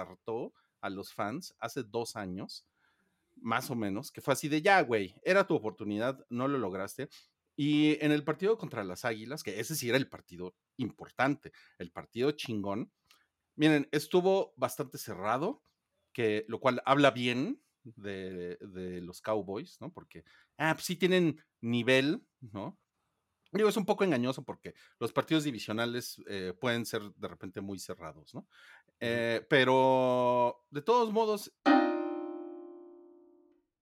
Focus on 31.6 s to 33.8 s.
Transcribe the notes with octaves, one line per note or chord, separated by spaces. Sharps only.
C4 D4 D#4 F4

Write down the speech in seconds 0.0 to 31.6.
hartó a los fans hace dos años, más o menos, que fue así de ya, güey, era tu oportunidad, no lo lograste. Y en el partido contra las Águilas, que ese sí era el partido importante, el partido chingón, miren, estuvo bastante cerrado, que, lo cual habla bien de, de los Cowboys, ¿no? Porque, ah, pues sí tienen nivel, ¿no? Digo, es un poco engañoso porque los partidos divisionales eh, pueden ser de repente muy cerrados, ¿no? Eh, pero de todos modos,